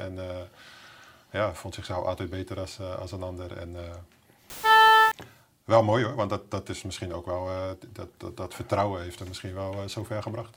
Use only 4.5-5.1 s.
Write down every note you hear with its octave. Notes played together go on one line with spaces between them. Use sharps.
A4